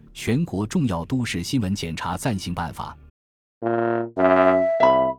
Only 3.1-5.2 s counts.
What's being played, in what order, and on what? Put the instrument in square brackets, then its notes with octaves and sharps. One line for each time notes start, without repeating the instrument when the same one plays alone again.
[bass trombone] A#2
[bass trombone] F#2 [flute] E5
[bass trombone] C2 [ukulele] E5 B5